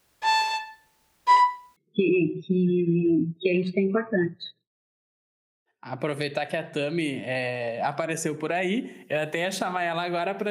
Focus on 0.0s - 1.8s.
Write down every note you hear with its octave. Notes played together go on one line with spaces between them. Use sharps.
A5
B5